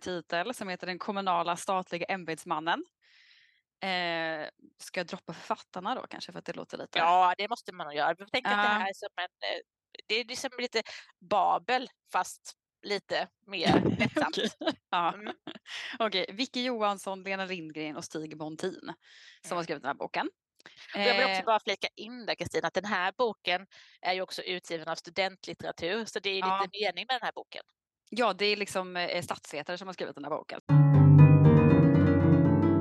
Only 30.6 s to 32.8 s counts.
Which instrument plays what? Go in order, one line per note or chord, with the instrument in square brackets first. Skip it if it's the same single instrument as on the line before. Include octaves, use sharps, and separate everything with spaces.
[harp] D3 C#4
G2 C4
D#3 B3
D#2 A#3
B3
C#3 E3 C#4
C#4
F#2 D4
C4
C#4
C#3 E3 D4
C#4
G2 A3
E4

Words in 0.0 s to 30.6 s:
titel som heter Den kommunala statliga ämbetsmannen. Eh, ska jag droppa författarna då kanske för att det låter lite? Ja, det måste man nog göra. Jag tänker att det här är som en, det är liksom lite Babel, fast lite mer lättsamt. Okej. Ja. Mm. Okej, Vicky Johansson, Lena Lindgren och Stig Bontin som har Mm. skrivit den här boken. Jag vill Eh, också bara flika in där Kristina, att den här boken är ju också utgiven av studentlitteratur, så det är Ja. lite mening med den här boken. Ja, det är liksom eh, statsvetare som har skrivit den här boken.